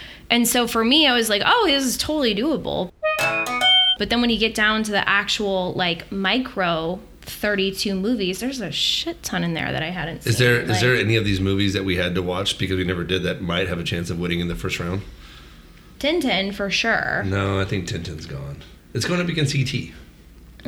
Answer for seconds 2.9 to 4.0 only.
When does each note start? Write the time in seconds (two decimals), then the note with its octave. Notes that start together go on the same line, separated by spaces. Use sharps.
3.03 D#5
3.19 A2 D#3 E3 E7
3.31 D#7
3.46 B3 D#6
3.61 F#5 G7